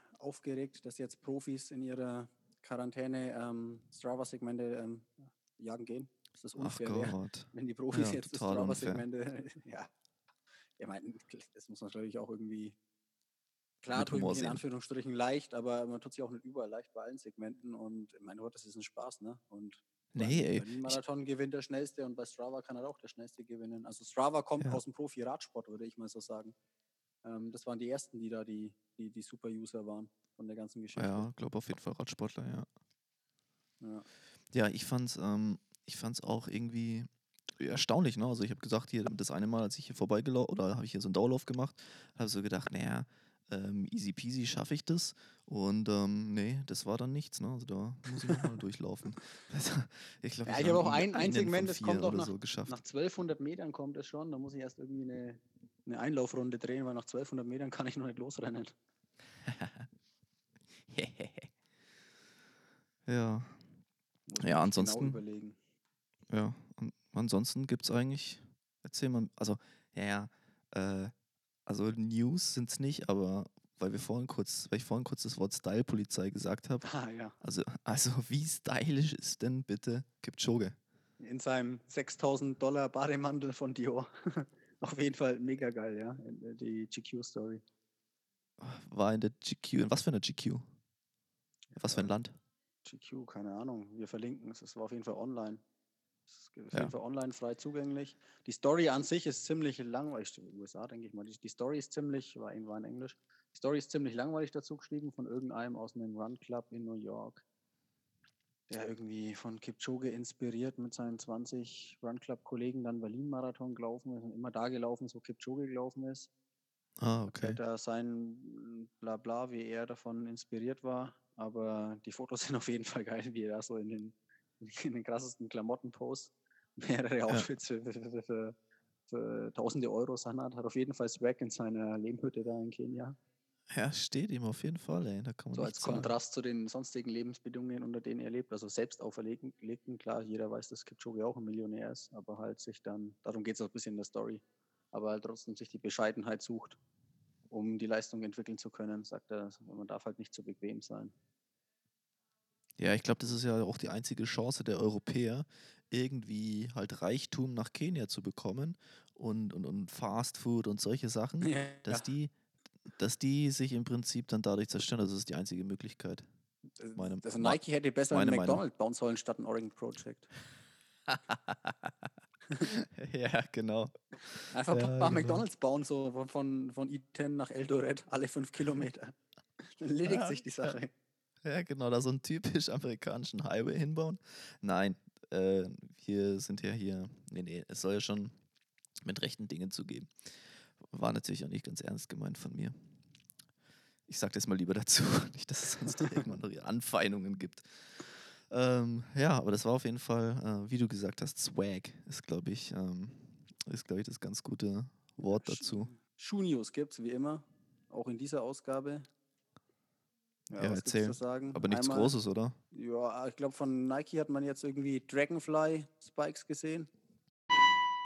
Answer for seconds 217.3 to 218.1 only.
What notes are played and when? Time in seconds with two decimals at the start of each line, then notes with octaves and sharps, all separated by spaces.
217.50 B5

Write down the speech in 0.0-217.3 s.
aufgeregt, dass jetzt Profis in ihrer Quarantäne ähm, Strava-Segmente ähm, jagen gehen. Das ist unfair, Ach Gott. wenn die Profis ja, jetzt Strava-Segmente. ja. Ich meine, das muss man natürlich auch irgendwie Klar, mich in Anführungsstrichen leicht, aber man tut sich auch nicht überall leicht bei allen Segmenten und mein Gott, das ist ein Spaß, ne? Und nee, ey. Berlin Marathon gewinnt der Schnellste und bei Strava kann er auch der Schnellste gewinnen. Also Strava kommt ja. aus dem Profi-Radsport, würde ich mal so sagen. Ähm, das waren die ersten, die da die, die, die Super-User waren von der ganzen Geschichte. Ja, glaube auf jeden Fall Radsportler, ja. Ja, ja ich fand's, ähm, ich fand's auch irgendwie erstaunlich, ne? Also ich habe gesagt, hier das eine Mal, als ich hier vorbeigelaufen oder habe ich hier so einen Dauerlauf gemacht, habe so gedacht, naja, ähm, easy peasy schaffe ich das. Und ähm, nee, das war dann nichts. Ne? Also da muss ich nochmal durchlaufen. Also, ich glaube, ja, ich habe auch ein, ein Segment, das kommt auch nach, so geschafft. nach 1200 Metern kommt es schon. Da muss ich erst irgendwie eine, eine Einlaufrunde drehen, weil nach 1200 Metern kann ich noch nicht losrennen. ja. ja, ansonsten. Genau ja, ansonsten gibt es eigentlich, erzähl mal, also, ja, ja, äh, also News sind es nicht, aber weil wir vorhin kurz, weil ich vorhin kurz das Wort Style-Polizei gesagt habe. Ah, ja. Also, also wie stylisch ist denn bitte Kipchoge? In seinem 6000 Dollar Bademantel von Dior. Auf jeden Fall mega geil, ja. Die GQ-Story. War in der GQ, in was für eine GQ? Was für ein Land? GQ, keine Ahnung. Wir verlinken es. Es war auf jeden Fall online. Das ist auf jeden Fall online frei zugänglich. Die Story an sich ist ziemlich langweilig. USA, denke ich mal. Die, die Story ist ziemlich, war, war in Englisch. Die Story ist ziemlich langweilig dazu geschrieben von irgendeinem aus einem Run Club in New York, der irgendwie von Kipchoge inspiriert mit seinen 20 Run Club Kollegen dann Berlin-Marathon gelaufen ist und immer da gelaufen ist, wo Kipchoge gelaufen ist. Ah, okay. Erzählt er sein Blabla, wie er davon inspiriert war. Aber die Fotos sind auf jeden Fall geil, wie er da so in den in den krassesten Klamottenpost mehrere Outfits ja. für, für, für, für, tausende Euros anhat. Hat auf jeden Fall Swag in seiner Lehmhütte da in Kenia. Ja, steht ihm auf jeden Fall, ey. Da kann man so als sagen. Kontrast zu den sonstigen Lebensbedingungen, unter denen er lebt. Also selbst auferlegten, klar, jeder weiß, dass Kipchoge auch ein Millionär ist, aber halt sich dann, darum geht es auch ein bisschen in der Story, aber halt trotzdem sich die Bescheidenheit sucht, um die Leistung entwickeln zu können, sagt er, man darf halt nicht zu bequem sein. Ja, ich glaube, das ist ja auch die einzige Chance der Europäer, irgendwie halt Reichtum nach Kenia zu bekommen und, und, und Fast Food und solche Sachen, Ja. dass die, dass die sich im Prinzip dann dadurch zerstören. Also das ist die einzige Möglichkeit. Meine- also Nike hätte besser einen. McDonald's bauen sollen statt ein Oregon Project. ja, genau. Einfach Ja, ein paar genau. McDonalds bauen, so von- von, von E10 nach Eldoret, alle fünf Kilometer. Dann erledigt sich die Sache. Ja, genau, da so einen typisch amerikanischen Highway hinbauen. Nein, äh, wir sind ja hier. Nee, nee, es soll ja schon mit rechten Dingen zugeben. War natürlich auch nicht ganz ernst gemeint von mir. Ich sag das mal lieber dazu, nicht, dass es sonst irgendwann noch Anfeindungen gibt. Ähm, ja, aber das war auf jeden Fall, äh, wie du gesagt hast, Swag ist, glaube ich, ähm, ist, glaube ich, das ganz gute Wort dazu. Schuh-News gibt es wie immer, auch in dieser Ausgabe. Ja, gibt's erzähl. Aber nichts Einmal- Großes, oder? Ja, ich glaube, von Nike hat man jetzt irgendwie Dragonfly Spikes gesehen.